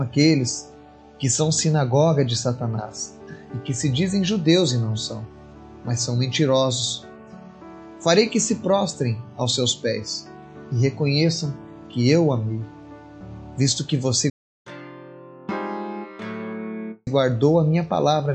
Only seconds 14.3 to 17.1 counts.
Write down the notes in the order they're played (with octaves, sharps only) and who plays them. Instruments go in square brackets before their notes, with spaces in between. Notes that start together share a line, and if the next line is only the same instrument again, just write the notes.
[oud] C3 F3 D4
[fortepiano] G3 D#4 C5 [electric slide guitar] G#3 F4 G#5
[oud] A2 F#3 [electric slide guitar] A3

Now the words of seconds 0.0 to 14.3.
aqueles que são sinagoga de Satanás e que se dizem judeus e não são, mas são mentirosos. Farei que se prostrem aos seus pés e reconheçam que eu amei, visto que você